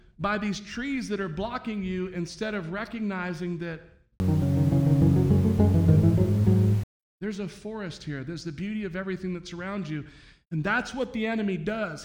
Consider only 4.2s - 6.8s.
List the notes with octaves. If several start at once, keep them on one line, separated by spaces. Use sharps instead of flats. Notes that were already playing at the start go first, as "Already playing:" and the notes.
Already playing: F#2
D#3
C#3
D#3
C#3 E3
D#3
F#2 E3
F#3
F#2 G#3
A3
F#2 G#3
E3
G#2 D#3
E3
G#2 F#3
G#2 F#3